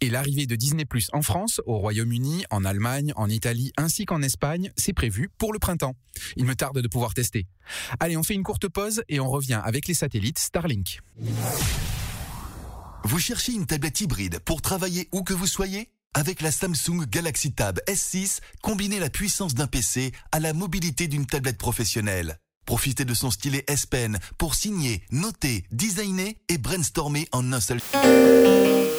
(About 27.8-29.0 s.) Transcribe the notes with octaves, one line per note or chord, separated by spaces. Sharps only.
C#4
D#2 C4 D4
D#2
G3
D#3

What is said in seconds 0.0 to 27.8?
Et l'arrivée de Disney Plus en France, au Royaume-Uni, en Allemagne, en Italie ainsi qu'en Espagne, c'est prévu pour le printemps. Il me tarde de pouvoir tester. Allez, on fait une courte pause et on revient avec les satellites Starlink. Vous cherchez une tablette hybride pour travailler où que vous soyez? Avec la Samsung Galaxy Tab S6, combinez la puissance d'un PC à la mobilité d'une tablette professionnelle. Profitez de son stylet S Pen pour signer, noter, designer et brainstormer en un seul